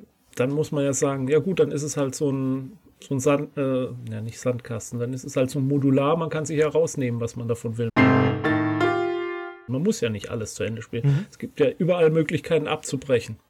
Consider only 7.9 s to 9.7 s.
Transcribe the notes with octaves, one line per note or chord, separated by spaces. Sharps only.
F1 G#2 C3 A3 C4 C7
A2 D#3 A6
F4 G4